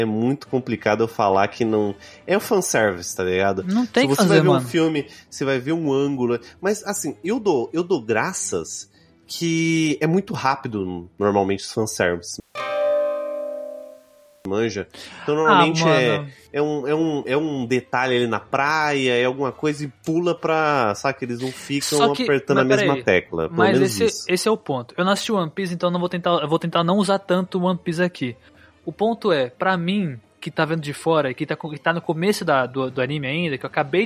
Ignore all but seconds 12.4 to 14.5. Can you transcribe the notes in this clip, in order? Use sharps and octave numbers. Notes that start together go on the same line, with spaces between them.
C4 D#4 D5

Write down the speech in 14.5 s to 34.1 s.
manja? Então, normalmente ah, é, é, um, é, um, é um detalhe ali na praia, é alguma coisa e pula pra. Sabe que eles não ficam que- apertando a mesma peraí, tecla. Mas esse, isso. esse é o ponto. Eu não assisti One Piece, então eu não vou tentar, eu vou tentar não usar tanto One Piece aqui. O ponto é, pra mim, que tá vendo de fora, que tá, que tá no começo da, do, do anime ainda, que eu acabei